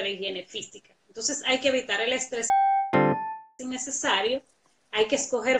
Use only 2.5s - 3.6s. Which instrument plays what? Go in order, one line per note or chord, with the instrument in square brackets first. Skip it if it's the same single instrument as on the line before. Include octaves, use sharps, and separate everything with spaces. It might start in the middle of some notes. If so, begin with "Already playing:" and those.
Already playing: [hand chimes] G5
[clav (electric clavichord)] D3 G3 C4 F4 [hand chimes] A5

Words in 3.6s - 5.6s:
innecesario, hay que escoger